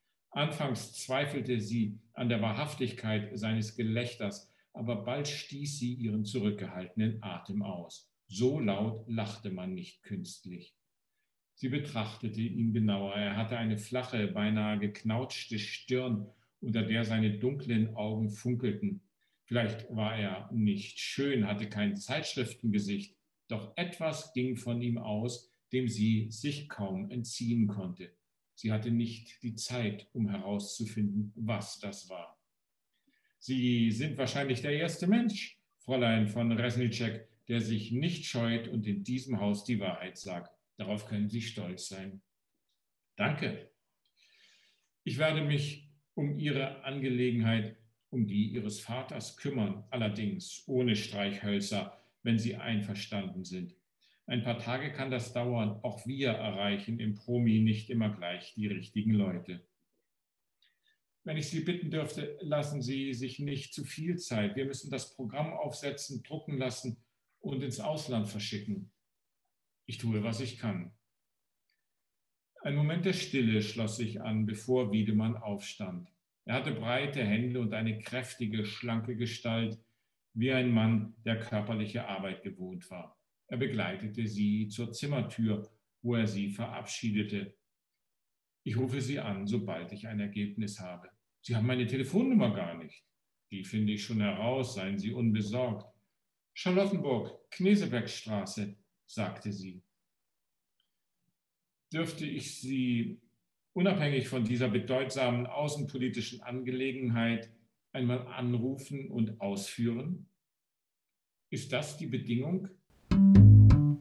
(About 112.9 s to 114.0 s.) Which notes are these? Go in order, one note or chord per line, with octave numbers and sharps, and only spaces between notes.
G3
G#1
D3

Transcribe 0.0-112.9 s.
Anfangs zweifelte sie an der Wahrhaftigkeit seines Gelächters, aber bald stieß sie ihren zurückgehaltenen Atem aus. So laut lachte man nicht künstlich. Sie betrachtete ihn genauer. Er hatte eine flache, beinahe geknautschte Stirn, unter der seine dunklen Augen funkelten. Vielleicht war er nicht schön, hatte kein Zeitschriftengesicht, doch etwas ging von ihm aus, dem sie sich kaum entziehen konnte. Sie hatte nicht die Zeit, um herauszufinden, was das war. Sie sind wahrscheinlich der erste Mensch, Fräulein von Resnicek, der sich nicht scheut und in diesem Haus die Wahrheit sagt. Darauf können Sie stolz sein. Danke. Ich werde mich um Ihre Angelegenheit, um die Ihres Vaters kümmern, allerdings ohne Streichhölzer, wenn Sie einverstanden sind. Ein paar Tage kann das dauern. Auch wir erreichen im Promi nicht immer gleich die richtigen Leute. Wenn ich Sie bitten dürfte, lassen Sie sich nicht zu viel Zeit. Wir müssen das Programm aufsetzen, drucken lassen und ins Ausland verschicken. Ich tue, was ich kann. Ein Moment der Stille schloss sich an, bevor Wiedemann aufstand. Er hatte breite Hände und eine kräftige, schlanke Gestalt, wie ein Mann, der körperliche Arbeit gewohnt war. Er begleitete sie zur Zimmertür, wo er sie verabschiedete. Ich rufe Sie an, sobald ich ein Ergebnis habe. Sie haben meine Telefonnummer gar nicht. Die finde ich schon heraus, seien Sie unbesorgt. Charlottenburg, Knesebeckstraße, sagte sie. Dürfte ich Sie unabhängig von dieser bedeutsamen außenpolitischen Angelegenheit einmal anrufen und ausführen? Ist das die Bedingung